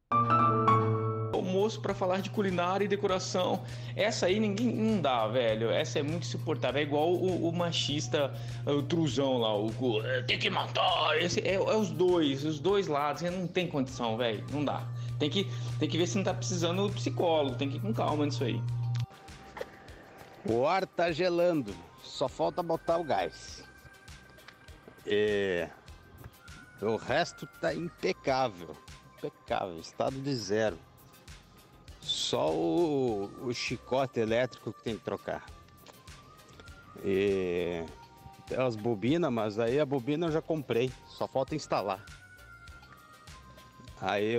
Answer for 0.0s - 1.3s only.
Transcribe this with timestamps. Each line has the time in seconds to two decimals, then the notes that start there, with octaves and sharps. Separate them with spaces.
0.11 A#2 D6
0.30 E4 E6
0.39 D6
0.49 A3
0.67 A2 C#6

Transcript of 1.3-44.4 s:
Almoço para falar de culinária e decoração. Essa aí ninguém não dá, velho. Essa é muito insuportável. É igual o, o machista, o truzão lá, o, "É, tem que matar. Esse, é, é os dois, os dois lados. Não tem condição, velho. Não dá. Tem que, tem que ver se não tá precisando de psicólogo. Tem que ir com calma nisso aí. O ar tá gelando, só falta botar o gás. É... O resto tá impecável, impecável, estado de zero. Só o, o chicote elétrico que tem que trocar. E tem as bobinas, mas aí a bobina eu já comprei, só falta instalar. Aí